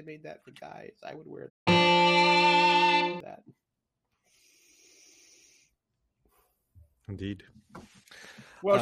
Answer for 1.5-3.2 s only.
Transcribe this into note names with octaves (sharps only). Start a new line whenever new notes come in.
F3 D4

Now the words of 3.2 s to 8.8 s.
that. Indeed. Well,